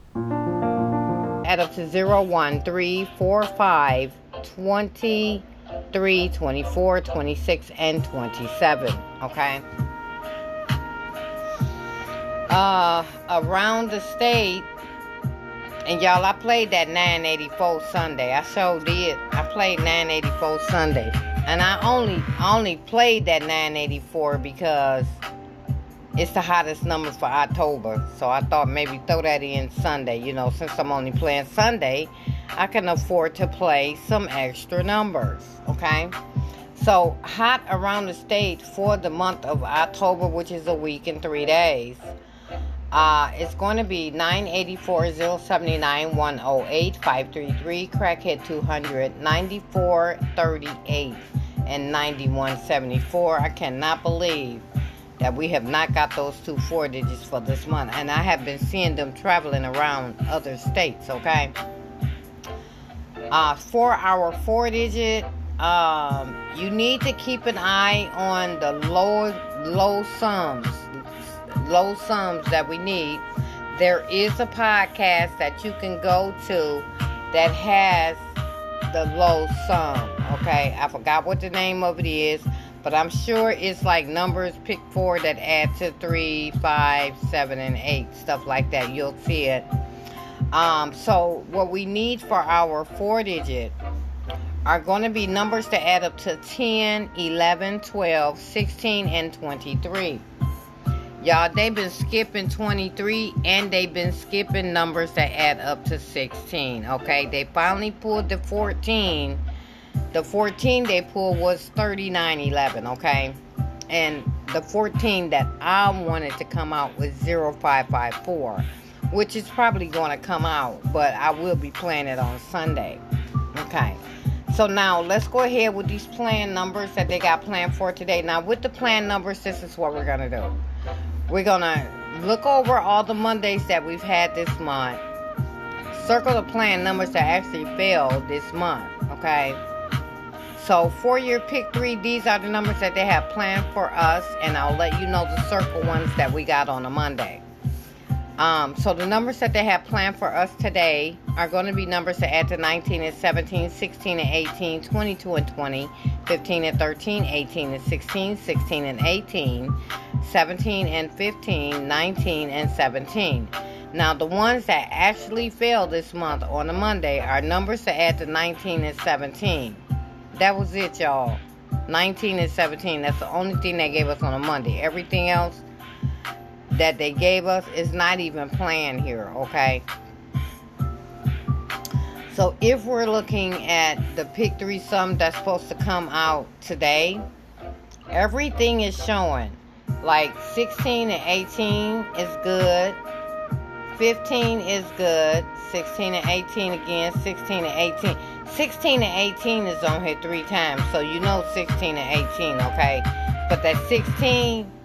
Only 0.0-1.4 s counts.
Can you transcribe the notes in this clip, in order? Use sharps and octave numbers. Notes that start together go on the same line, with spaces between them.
A#2
D4
F3
A#3
A#2
D4
F3
A#3